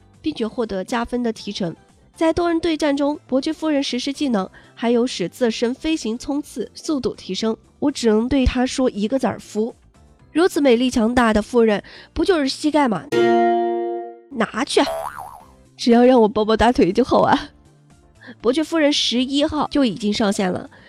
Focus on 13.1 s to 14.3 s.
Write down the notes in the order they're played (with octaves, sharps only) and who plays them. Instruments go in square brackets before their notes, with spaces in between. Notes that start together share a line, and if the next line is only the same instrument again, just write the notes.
[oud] A#3 F4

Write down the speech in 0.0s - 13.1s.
并且获得加分的提成。在多人对战中，伯爵夫人实施技能，还有使自身飞行冲刺速度提升。我只能对她说一个字儿：服。如此美丽强大的夫人，不就是膝盖吗？